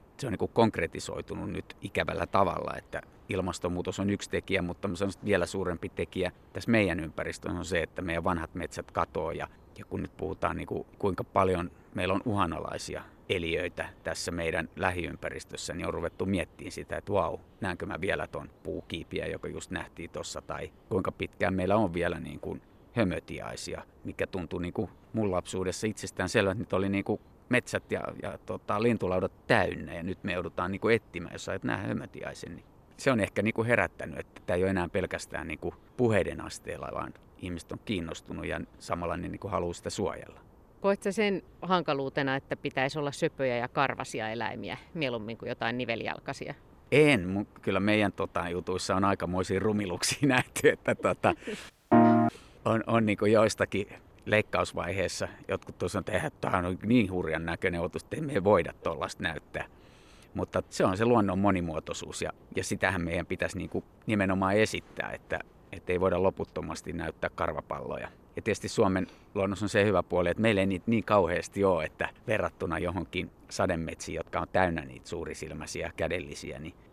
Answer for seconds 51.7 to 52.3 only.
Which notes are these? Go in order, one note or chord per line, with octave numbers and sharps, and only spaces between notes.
A#2 D#4 F4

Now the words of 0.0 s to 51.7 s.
se on niin kuin konkretisoitunut nyt ikävällä tavalla, että ilmastonmuutos on yksi tekijä, mutta vielä suurempi tekijä tässä meidän ympäristössä on se, että meidän vanhat metsät katoaa ja, ja kun nyt puhutaan niin kuin, kuinka paljon meillä on uhanalaisia eliöitä tässä meidän lähiympäristössä, niin on ruvettu miettimään sitä, että vau, näenkö mä vielä ton puukiipiä, joka just nähtiin tuossa, tai kuinka pitkään meillä on vielä niin kuin hömötiaisia, mikä tuntui niin kuin mun lapsuudessa itsestään selvä, että nyt oli niin kuin metsät ja, ja tota, lintulaudat täynnä ja nyt me joudutaan niin kuin etsimään, jos sait nähdä hömötiaisen. Niin se on ehkä niin kuin herättänyt, että tämä ei ole enää pelkästään niin kuin puheiden asteella, vaan ihmiset on kiinnostunut ja samalla niin kuin haluaa sitä suojella. Koetko sen hankaluutena, että pitäisi olla söpöjä ja karvasia eläimiä mieluummin kuin jotain nivelijalkaisia? En, kyllä meidän tota, jutuissa on aikamoisia rumiluksia nähty, että tota,